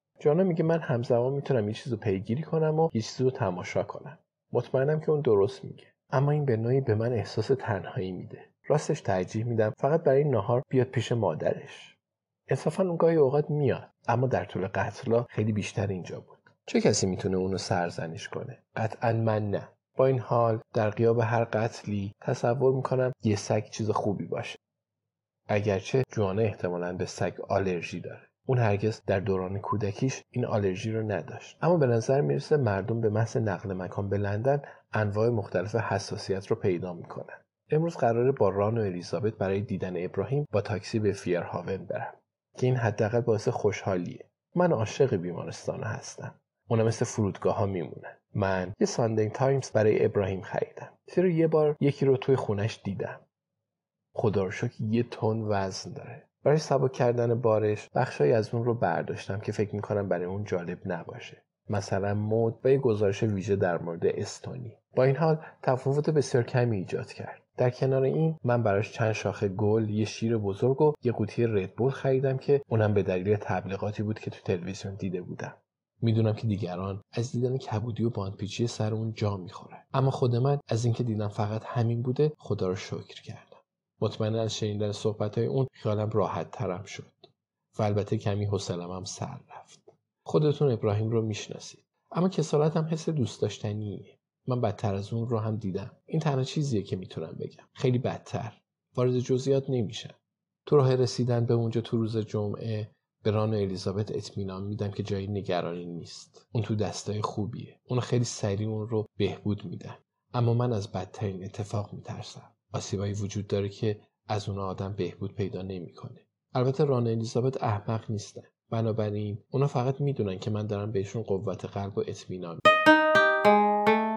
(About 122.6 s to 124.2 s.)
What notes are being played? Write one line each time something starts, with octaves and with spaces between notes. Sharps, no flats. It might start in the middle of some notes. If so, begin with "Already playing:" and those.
D#5
D#4
G4
G#3
A3